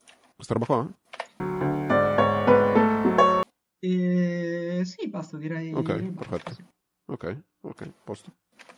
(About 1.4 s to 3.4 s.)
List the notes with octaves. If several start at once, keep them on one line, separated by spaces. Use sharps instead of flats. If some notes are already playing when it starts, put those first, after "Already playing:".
Already playing: D2 F#3
D2
G#2 D5
G#2 C#5
G#2 B4
A3 A4
F#3
C#5